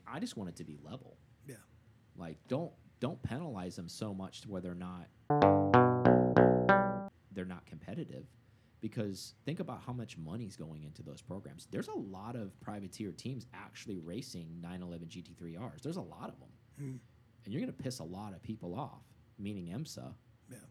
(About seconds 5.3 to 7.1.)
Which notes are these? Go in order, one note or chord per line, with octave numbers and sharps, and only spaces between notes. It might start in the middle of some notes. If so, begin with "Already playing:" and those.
Already playing: D3
G2
B2
B1
B1
G3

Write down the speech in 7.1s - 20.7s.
they're not competitive. Because think about how much money's going into those programs. There's a lot of privateer teams actually racing 911 GT3Rs. There's a lot of them, Mm. and you're going to piss a lot of people off. Meaning IMSA, Yeah.